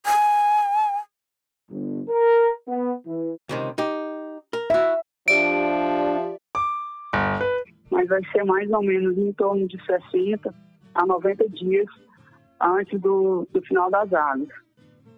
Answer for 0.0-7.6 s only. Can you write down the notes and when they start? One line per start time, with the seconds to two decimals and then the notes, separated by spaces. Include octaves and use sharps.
0.06 G#5
1.70 G1
2.09 A#4
2.68 B3
3.06 E3
3.49 C#2 C3 D#3
3.78 D#4 G4
4.53 A#4
4.70 E4 F#4 E5
5.28 F3 D4 G4 D5 E5 D7
6.55 D6
7.13 G1
7.41 B4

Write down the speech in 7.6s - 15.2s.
mas vai ser mais ou menos em torno de 60 a 90 dias antes do, do final das águas.